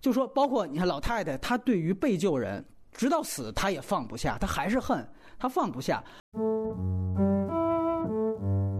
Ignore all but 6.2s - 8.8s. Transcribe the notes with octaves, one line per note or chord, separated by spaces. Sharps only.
A3
F#2
G3
E4
A3
G2